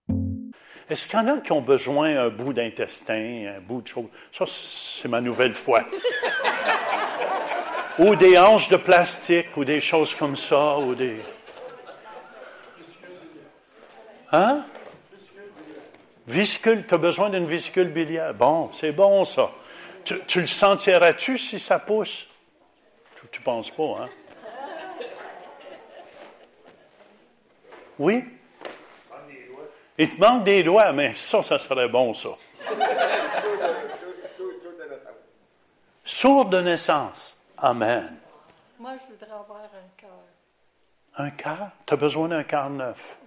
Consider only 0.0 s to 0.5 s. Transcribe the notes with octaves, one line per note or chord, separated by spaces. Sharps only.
F#2 A3 C4